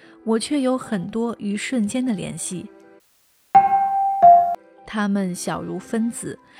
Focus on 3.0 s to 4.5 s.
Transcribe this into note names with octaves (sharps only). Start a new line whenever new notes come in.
G5
F5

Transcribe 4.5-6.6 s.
它们小如分子，